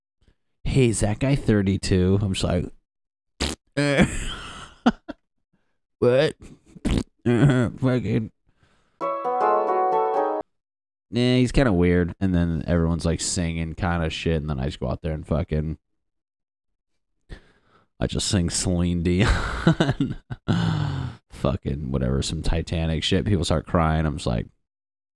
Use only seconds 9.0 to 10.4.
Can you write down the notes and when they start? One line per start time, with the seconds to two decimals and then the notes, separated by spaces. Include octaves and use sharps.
9.01 E4 C#5 E5
9.24 B3
9.40 G#3 A3 F4 E6
9.67 E4 F#4 F5
9.92 A3 A4 E5
10.14 D#4 G#4 C#5 G5